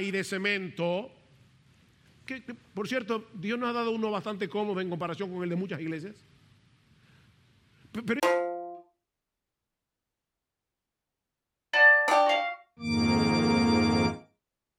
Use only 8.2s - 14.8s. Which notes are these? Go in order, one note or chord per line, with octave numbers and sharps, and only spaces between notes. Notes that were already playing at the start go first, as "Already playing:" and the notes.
F3
D5 F#5 A5
D4 G4
F#4 F5
F2 G#2 D#3 A#3 D6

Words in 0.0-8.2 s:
y de cemento, que por cierto, Dios nos ha dado uno bastante cómodo en comparación con el de muchas iglesias. Pero